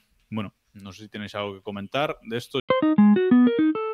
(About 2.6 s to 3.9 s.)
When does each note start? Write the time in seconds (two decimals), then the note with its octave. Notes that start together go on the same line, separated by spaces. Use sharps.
2.70 C5
2.82 D#4
2.98 G#3
3.16 F#4
3.31 B3
3.47 A#4
3.59 D#4
3.75 A4